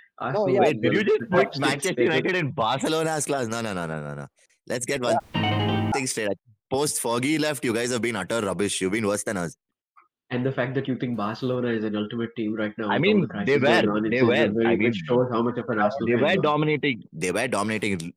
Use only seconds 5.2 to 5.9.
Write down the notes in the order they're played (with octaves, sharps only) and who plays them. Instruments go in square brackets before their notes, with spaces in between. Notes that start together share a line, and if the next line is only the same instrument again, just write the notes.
[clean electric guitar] G#2 E3 A3 C4 D#4 A#5
F#5
C5
G#4
G4